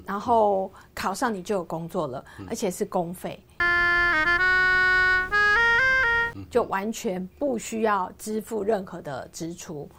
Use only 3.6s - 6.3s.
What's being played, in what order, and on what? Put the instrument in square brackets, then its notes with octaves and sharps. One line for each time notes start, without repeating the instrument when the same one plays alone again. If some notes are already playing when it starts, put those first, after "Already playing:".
Already playing: [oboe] F4
D#4
F4
F#4
G#4
A#4
C5
A#4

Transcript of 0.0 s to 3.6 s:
然后考上你就有工作了，而且是公费，